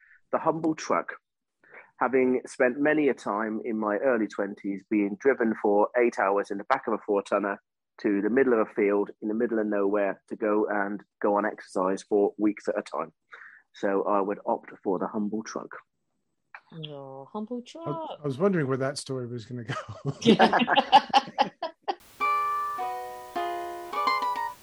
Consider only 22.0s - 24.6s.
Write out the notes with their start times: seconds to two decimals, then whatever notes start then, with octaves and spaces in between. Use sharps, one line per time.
22.20 G#4 B4 D5 D6
22.78 F#4 B4 D#5
23.36 F4 G#4 B4 D#5
23.93 G#4 B4 D5 C#6
24.07 C6
24.22 B5
24.36 A#5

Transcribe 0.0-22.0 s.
the humble truck, having spent many a time in my early 20s being driven for eight hours in the back of a four tonner to the middle of a field in the middle of nowhere to go and go on exercise for weeks at a time. So I would opt for the humble truck. Oh, humble I, truck. I was wondering where that story was going to go.